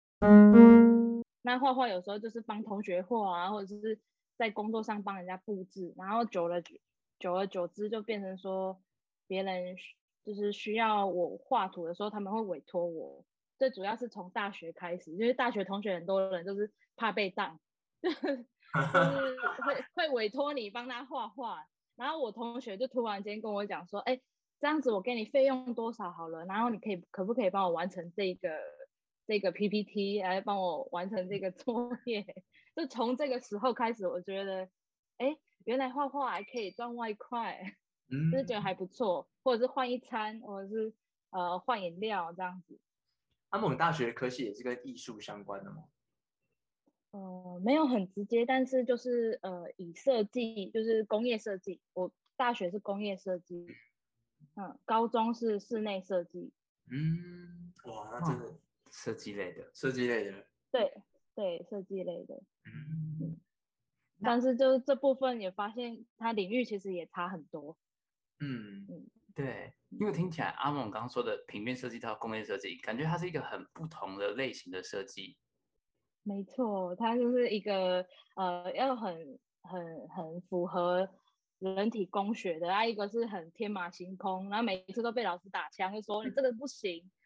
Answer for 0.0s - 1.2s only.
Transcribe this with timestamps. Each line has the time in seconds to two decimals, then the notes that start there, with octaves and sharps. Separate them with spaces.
0.22 G#3
0.53 A#3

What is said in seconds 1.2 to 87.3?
那画画有时候就是帮同学画啊，或者是在工作上帮人家布置。然后久了久而久之，就变成说别人就是需要我画图的时候，他们会委托我。最主要是从大学开始，因为大学同学很多人都是怕被当。就是会会委托你帮他画画，然后我同学就突然间跟我讲说，哎，这样子我给你费用多少好了，然后你可以可不可以帮我完成这个 这个 PPT 来帮我完成这个作业？就从这个时候开始，我觉得，哎，原来画画还可以赚外快，嗯就是觉得还不错，或者是换一餐，或者是呃换饮料这样子。阿蒙大学科系也是跟艺术相关的吗？呃，没有很直接，但是就是呃，以设计就是工业设计。我大学是工业设计，嗯，高中是室内设计。嗯，哇，那真的设计类的，设计类的。对对，设计类的。嗯，但是就是这部分也发现，它领域其实也差很多。嗯嗯，对，因为听起来阿蒙刚刚说的平面设计到工业设计，感觉它是一个很不同的类型的设计。没错，它就是一个呃，要很很很符合人体工学的，啊，一个是很天马行空，然后每一次都被老师打枪，就说你这个不行，